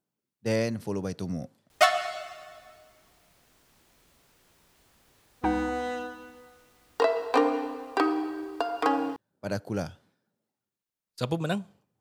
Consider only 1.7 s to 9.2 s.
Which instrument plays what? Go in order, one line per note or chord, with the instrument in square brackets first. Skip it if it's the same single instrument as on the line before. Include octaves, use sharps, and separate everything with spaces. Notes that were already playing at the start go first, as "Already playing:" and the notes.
[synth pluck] D#5 F5 F#5 C#6 E6 A6
[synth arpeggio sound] C#2 D#4 F#5 [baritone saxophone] B3
[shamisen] A#4 C5 E5
C4 D4 A#4
D#4 G4
F5
D#3 C#4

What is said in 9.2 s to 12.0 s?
Pada aku lah. Siapa menang?